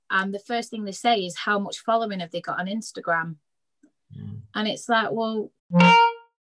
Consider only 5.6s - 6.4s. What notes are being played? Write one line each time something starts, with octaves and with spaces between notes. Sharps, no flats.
F3
A#4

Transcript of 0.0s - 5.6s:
and the first thing they say is how much following have they got on instagram Mm. and it's like, well,